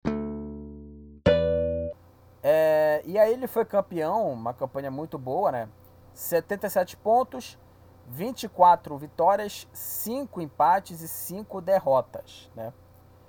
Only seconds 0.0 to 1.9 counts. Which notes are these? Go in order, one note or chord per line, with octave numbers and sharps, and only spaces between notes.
D2 A3
E2 B4 D5